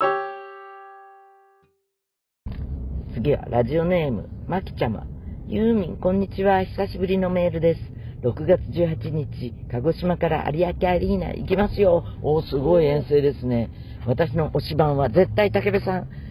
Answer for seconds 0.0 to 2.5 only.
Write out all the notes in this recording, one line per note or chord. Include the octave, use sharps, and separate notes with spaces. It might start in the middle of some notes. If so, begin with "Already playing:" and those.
G4 C#5 E6